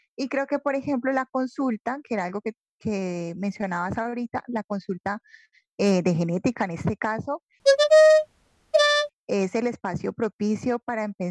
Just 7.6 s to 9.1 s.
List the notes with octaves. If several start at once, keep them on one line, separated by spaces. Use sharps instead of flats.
C#5
D5
D#5
D#5
D5